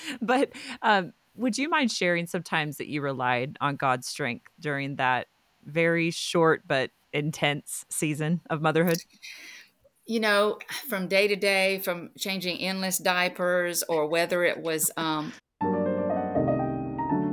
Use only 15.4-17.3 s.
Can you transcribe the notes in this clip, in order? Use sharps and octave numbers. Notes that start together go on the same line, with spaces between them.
G2 F#3 A#3 A5
D5
C5
D5
D#5
F#5
C2 C3 D#3 A3 D#5
D#5
G5
A#5
D3 F#3 A3 A5